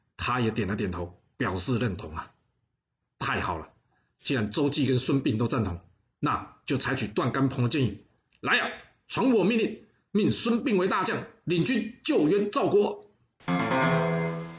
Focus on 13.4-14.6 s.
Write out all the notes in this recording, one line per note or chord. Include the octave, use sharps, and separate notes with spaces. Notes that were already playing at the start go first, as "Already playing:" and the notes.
F2
A2
C3
E2